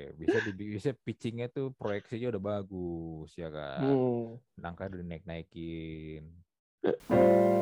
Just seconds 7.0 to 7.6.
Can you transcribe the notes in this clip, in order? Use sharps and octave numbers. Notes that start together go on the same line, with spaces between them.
A2 G3 F4 C5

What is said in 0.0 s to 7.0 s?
Bisa di, bisa pitchingnya tuh proyeksinya udah bagus ya kan. hmm, Langkah udah naik-naikin.